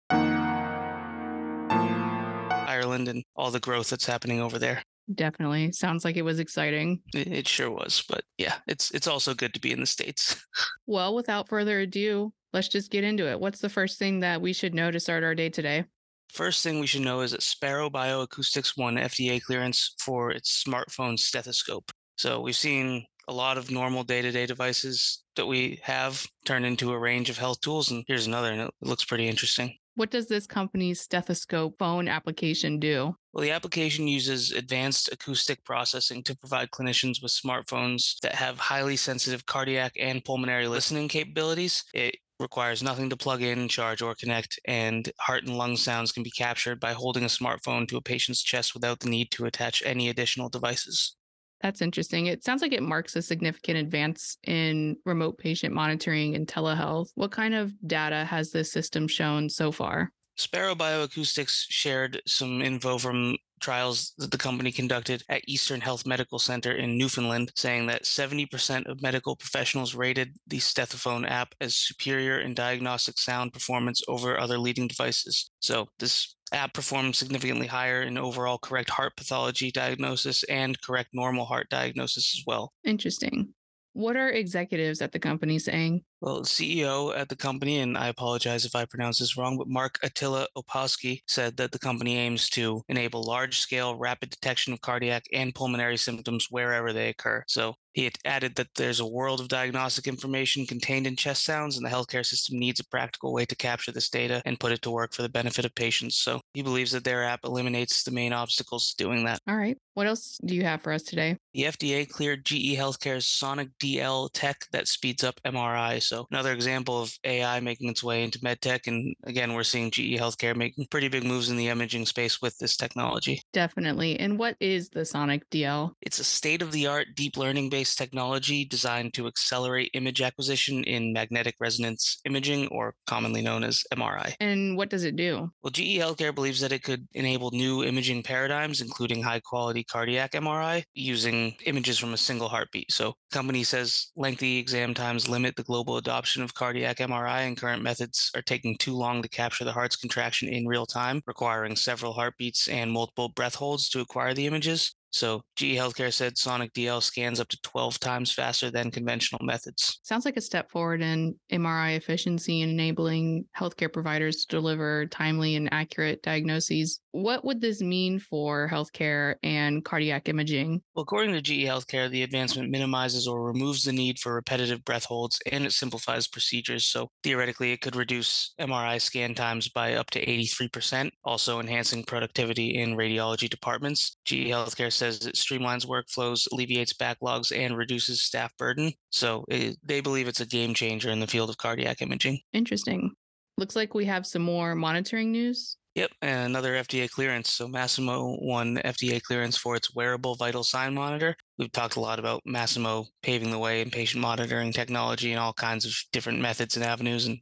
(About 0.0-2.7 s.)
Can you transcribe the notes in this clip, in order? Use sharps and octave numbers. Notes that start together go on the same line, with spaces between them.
F2 D#3 A#3 D#4 F#5
A2 F3 A#3 A5
F#5